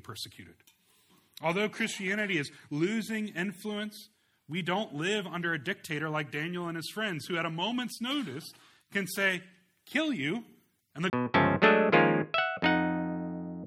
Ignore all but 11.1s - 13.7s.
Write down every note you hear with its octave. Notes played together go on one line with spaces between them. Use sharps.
B2
G1 C#2 F3 C#4 E5 A5
F#3 G#3 A3 D4 D#5 E5
D#3 F3 G#3 A#3 C#4 F4
E5 F#5
F2 D#4 F#5